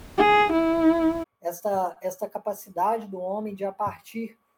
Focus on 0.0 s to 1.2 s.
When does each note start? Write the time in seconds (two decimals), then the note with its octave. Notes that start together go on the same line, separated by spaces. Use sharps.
0.18 G#4
0.52 E4